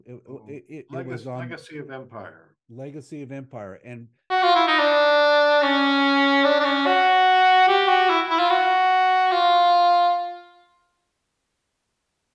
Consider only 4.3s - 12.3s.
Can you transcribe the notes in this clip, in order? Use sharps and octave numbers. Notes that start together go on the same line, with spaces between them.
F#4
F4
E4
D#4
D4
C#4
D4
D4
C#4
F#4
G4
F#4
E4
E4
F4
F#4
F4